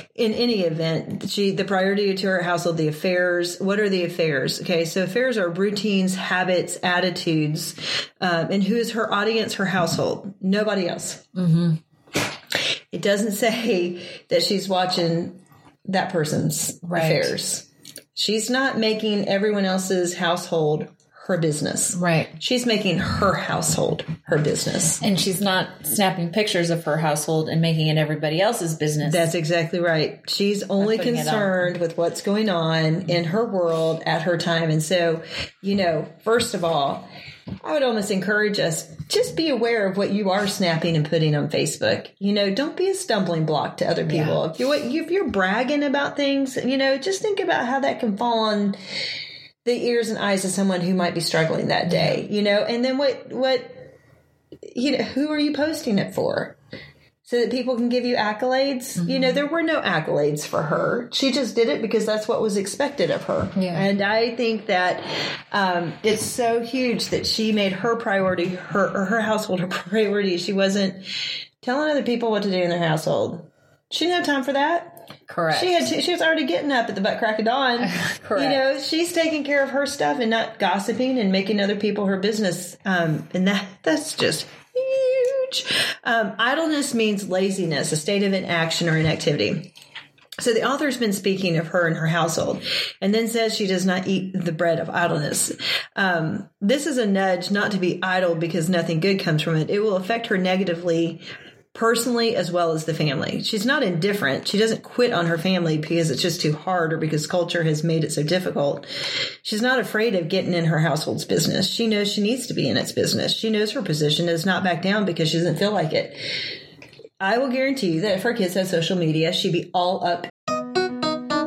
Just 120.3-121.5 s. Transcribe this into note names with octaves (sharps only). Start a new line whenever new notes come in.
B3 D#5
F#4
B3
D#4
D4 D#4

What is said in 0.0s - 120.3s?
in any event, she, the priority to her household, the affairs, what are the affairs? Okay. So affairs are routines, habits, attitudes. Um, and who is her audience, her household? Nobody else. It doesn't say that she's watching that person's Right. affairs. She's not making everyone else's household her business. Right. She's making her household her business. And she's not snapping pictures of her household and making it everybody else's business. That's exactly right. She's only it on. concerned with what's going on in her world at her time. And so, you know, first of all, I would almost encourage us just be aware of what you are snapping and putting on Facebook. You know, don't be a stumbling block to other people. If you're if you're bragging about things, you know, just think about how that can fall on the ears and eyes of someone who might be struggling that day. You know, and then what what you know, who are you posting it for? so that people can give you accolades. You know, there were no accolades for her. She just did it because that's what was expected of her. Yeah. And I think that um, it's so huge that she made her priority, her or her household her priority. She wasn't telling other people what to do in their household. She didn't have time for that. Correct. She had. She was already getting up at the butt crack of dawn. Correct. You know, she's taking care of her stuff and not gossiping and making other people her business. Um, and that that's just huge. Um, idleness means laziness, a state of inaction or inactivity. So the author's been speaking of her and her household, and then says she does not eat the bread of idleness. Um, this is a nudge not to be idle because nothing good comes from it. It will affect her negatively personally as well as the family. She's not indifferent. She doesn't quit on her family because it's just too hard or because culture has made it so difficult. She's not afraid of getting in her household's business. She knows she needs to be in its business. She knows her position does not back down because she doesn't feel like it. I will guarantee you that if her kids had social media, she'd be all up